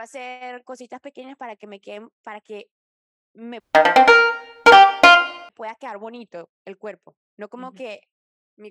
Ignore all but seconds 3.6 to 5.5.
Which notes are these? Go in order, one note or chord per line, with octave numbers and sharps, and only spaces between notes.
D#3
F3
C4
A#4
A#4
G4
F4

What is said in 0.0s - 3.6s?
hacer cositas pequeñas para que me queden, para que me